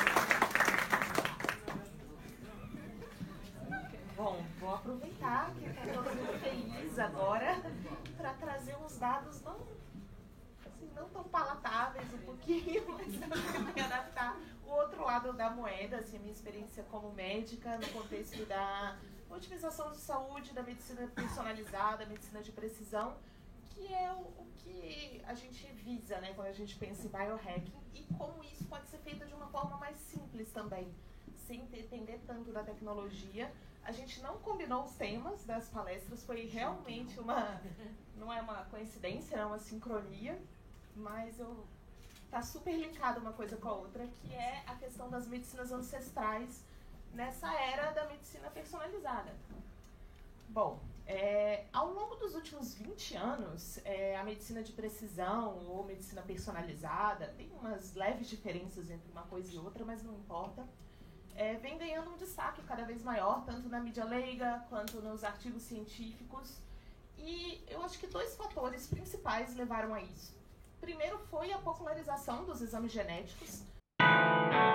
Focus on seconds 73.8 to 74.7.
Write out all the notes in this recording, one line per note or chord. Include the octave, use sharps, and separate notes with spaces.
D2 E3 F3 D#4 B4
B2 D3 F#3 A3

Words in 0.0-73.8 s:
Bom, vou aproveitar que está todo mundo feliz agora para trazer uns dados não, assim, não tão palatáveis um pouquinho, mas também adaptar o outro lado da moeda, assim, a minha experiência como médica no contexto da otimização de saúde, da medicina personalizada, medicina de precisão, que é o, o, que a gente visa, né, quando a gente pensa em biohacking e como isso pode ser feito de uma forma mais simples também, sem depender tanto da tecnologia. A gente não combinou os temas das palestras, foi realmente uma, não é uma coincidência, é uma sincronia, mas eu tá super linkado uma coisa com a outra, que é a questão das medicinas ancestrais nessa era da medicina personalizada. Bom, é, ao longo dos últimos 20 anos, é, a medicina de precisão ou medicina personalizada, tem umas leves diferenças entre uma coisa e outra, mas não importa, é, vem ganhando um destaque cada vez maior, tanto na mídia leiga quanto nos artigos científicos. E eu acho que dois fatores principais levaram a isso. Primeiro foi a popularização dos exames genéticos.